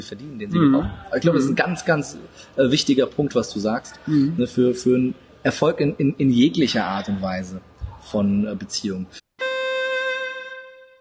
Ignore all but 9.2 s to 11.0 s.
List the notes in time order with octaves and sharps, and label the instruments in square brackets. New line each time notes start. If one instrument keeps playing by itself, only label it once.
[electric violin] C5